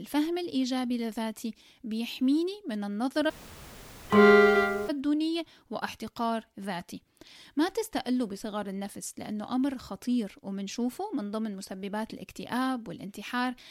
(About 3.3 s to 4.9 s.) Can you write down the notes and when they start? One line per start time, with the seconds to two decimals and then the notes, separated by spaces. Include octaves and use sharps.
4.12 G#3 G4 G#4 F5 C6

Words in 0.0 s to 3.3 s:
الفهم الإيجابي لذاتي بيحميني من النظرة